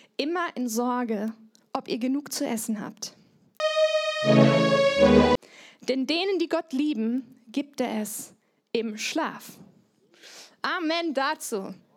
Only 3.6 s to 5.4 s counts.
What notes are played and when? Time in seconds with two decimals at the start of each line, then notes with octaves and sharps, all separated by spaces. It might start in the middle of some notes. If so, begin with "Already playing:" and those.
Already playing: D#5
4.21 C#3 E3 A3 C#5
4.95 D#2 D#3 G#3 B3 B4